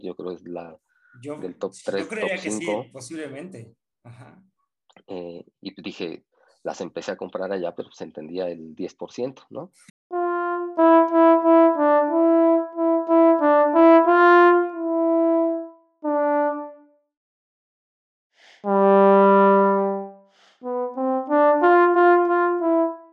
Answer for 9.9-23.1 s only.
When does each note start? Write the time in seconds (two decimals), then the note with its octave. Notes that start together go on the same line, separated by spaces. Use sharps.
10.13 F4
10.78 E4
11.11 E4
11.44 E4
11.77 D4
12.10 E4
12.75 E4
13.09 E4
13.41 D4
13.74 E4
14.07 F4
14.73 E4
16.05 D4
18.67 G3
20.64 B3
20.97 C4
21.30 D4
21.62 F4
21.95 F4
22.28 F4
22.61 E4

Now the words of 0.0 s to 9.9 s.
yo creo que es la del top 3, yo creía que Sí, posiblemente. Ajá. y dije, las empecé a comprar allá, pero se entendía el 10%, ¿no?